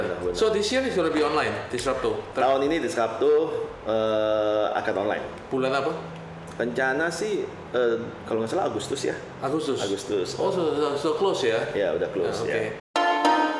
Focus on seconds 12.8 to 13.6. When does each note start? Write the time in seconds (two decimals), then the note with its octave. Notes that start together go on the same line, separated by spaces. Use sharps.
12.96 D3 F4
13.25 F3 D#4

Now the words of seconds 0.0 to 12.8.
benar, benar. So this year is gonna be online, Disrupto. Ter- Tahun ini di Sabtu eh, akan online. bulan apa? Rencana sih eh, kalau nggak salah Agustus ya. Agustus. Agustus. Oh, so, so, so close ya? Ya udah close Oke. ya.